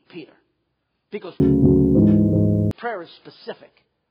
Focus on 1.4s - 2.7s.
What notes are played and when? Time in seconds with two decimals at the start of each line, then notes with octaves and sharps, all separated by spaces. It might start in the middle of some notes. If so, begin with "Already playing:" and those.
Already playing: D2 C#3 F#3
1.62 D2 C#3 F#3
1.95 G#2 E3 G#3
2.28 G#2 E3 G#3